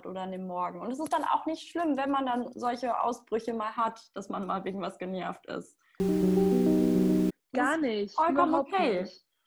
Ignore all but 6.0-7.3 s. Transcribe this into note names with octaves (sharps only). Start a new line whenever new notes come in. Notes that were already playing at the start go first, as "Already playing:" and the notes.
Already playing: F#3 G4
D#4
F#3
G4
B3
D#4
B3
F#3
D#4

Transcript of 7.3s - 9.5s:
Das Gar nicht. Vollkommen okay. Nicht.